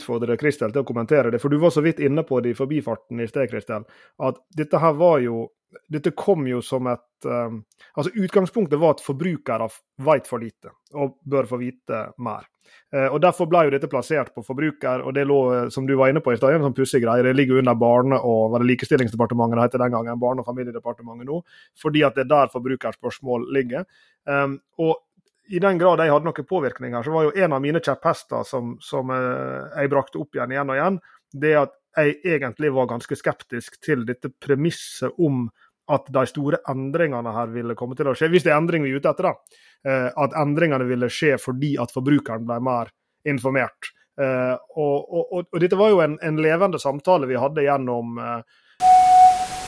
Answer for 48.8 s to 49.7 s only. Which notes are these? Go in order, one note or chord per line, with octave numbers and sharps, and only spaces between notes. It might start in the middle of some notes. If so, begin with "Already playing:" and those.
F#5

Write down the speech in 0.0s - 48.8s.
utfordre Kristel til å kommentere det. For du var så vidt inne på det i forbifarten i sted, Kristel, at dette her var jo dette kom jo som et um, altså Utgangspunktet var at forbrukere vet for lite og bør få vite mer. Uh, og Derfor ble jo dette plassert på forbruker, og det lå, eh, som du var inne på i stad, en sånn pussig greie. Det ligger under Barne- og var det likestillingsdepartementet det heter den gangen, Barne- og familiedepartementet nå, fordi at det er der forbrukerspørsmål ligger. Um, og i den grad jeg hadde noen påvirkninger, så var jo en av mine kjepphester som, som uh, jeg brakte opp igjen igjen og igjen, det at jeg egentlig var ganske skeptisk til dette premisset om at de store endringene her ville komme til å skje. Hvis det er endring vi er ute etter, da. Eh, at endringene ville skje fordi at forbrukeren ble mer informert. Og, og, og, og, dette var jo en, en, levende samtale vi hadde gjennom,